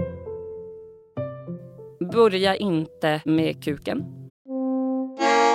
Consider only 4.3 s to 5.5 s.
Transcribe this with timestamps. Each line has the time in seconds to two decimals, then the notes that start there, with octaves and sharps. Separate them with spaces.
4.48 C4
5.20 A#3 C#4 E4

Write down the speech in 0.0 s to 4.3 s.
Börja inte med kuken.